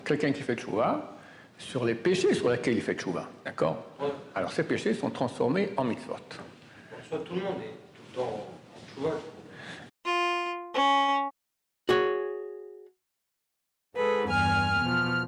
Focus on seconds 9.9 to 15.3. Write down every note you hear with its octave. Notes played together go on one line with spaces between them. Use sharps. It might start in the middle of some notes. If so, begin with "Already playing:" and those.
F4
C#4
F#4 G#4 C#5
G#2 G#4 A4 B4
E2 G2 G#5 F6
B2 F3